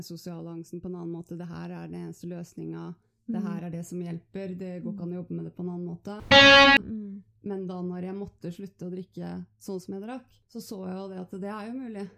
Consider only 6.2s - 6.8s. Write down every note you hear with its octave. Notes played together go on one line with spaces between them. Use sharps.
C#4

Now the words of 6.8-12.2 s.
Mm. Men da når jeg måtte slutte å drikke sånn som jeg drakk, så så jeg jo det at det er jo mulig.